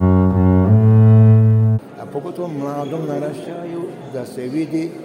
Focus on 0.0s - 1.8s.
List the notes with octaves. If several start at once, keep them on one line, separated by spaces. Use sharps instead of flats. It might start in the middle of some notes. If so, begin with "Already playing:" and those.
Already playing: F#2
F#2
A2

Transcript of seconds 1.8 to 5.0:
a pogotovo mladom narašćaju da se vidi